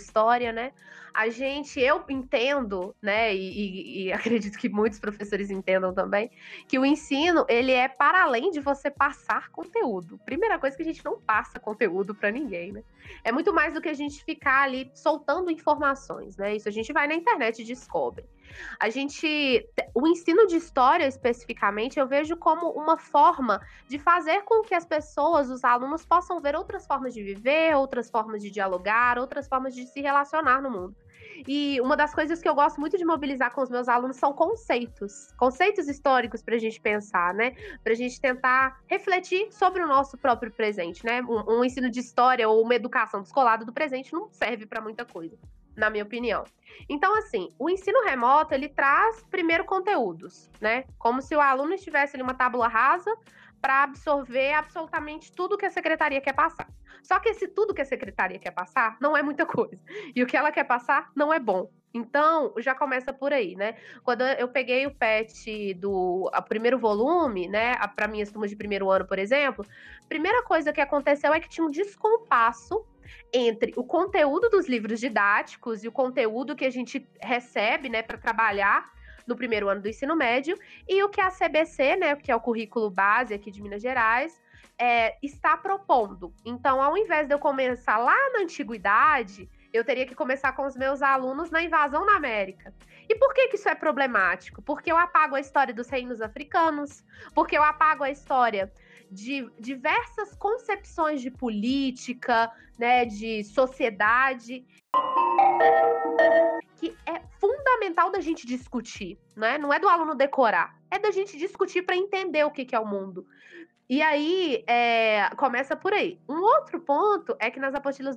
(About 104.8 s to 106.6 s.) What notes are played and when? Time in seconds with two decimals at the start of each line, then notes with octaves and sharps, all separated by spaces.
104.94 C5 C6
105.16 F4 A#5
105.38 F4 G5
105.60 A#4 E5
105.83 A#4
106.05 E4
106.19 E5
106.27 E4